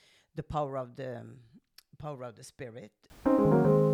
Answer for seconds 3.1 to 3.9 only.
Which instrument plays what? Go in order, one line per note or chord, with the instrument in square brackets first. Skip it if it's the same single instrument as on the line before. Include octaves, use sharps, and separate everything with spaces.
[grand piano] C4 D#4 [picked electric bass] C#4
[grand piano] G#3 C4
[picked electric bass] D#3
[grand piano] F#3 A#3
[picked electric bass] D#3 [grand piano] G#3 C4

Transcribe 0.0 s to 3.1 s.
the power of the power of the spirit.